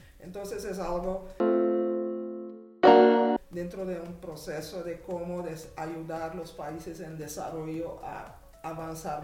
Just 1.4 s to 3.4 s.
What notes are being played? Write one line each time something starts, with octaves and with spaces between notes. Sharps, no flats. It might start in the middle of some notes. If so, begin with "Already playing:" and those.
Already playing: A3 C4 F4
A#3 D4 F#4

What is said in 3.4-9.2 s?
dentro de un proceso de cómo ayudar a los países en desarrollo a avanzar